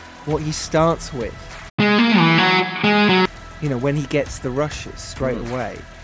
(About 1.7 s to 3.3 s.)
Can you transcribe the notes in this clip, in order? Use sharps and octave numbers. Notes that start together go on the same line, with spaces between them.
G#3
A#3
E3
F#3
G#3
F#3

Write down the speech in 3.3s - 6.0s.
You know, when he gets the rushes straight away,